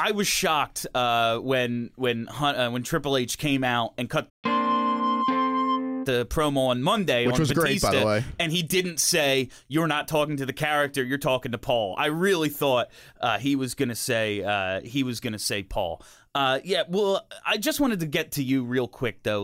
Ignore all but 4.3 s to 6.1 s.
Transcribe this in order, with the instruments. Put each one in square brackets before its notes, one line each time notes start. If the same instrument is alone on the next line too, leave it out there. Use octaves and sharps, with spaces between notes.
[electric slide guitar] A#3 C4 D4 [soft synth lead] C6
[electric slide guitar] C4 A4 C5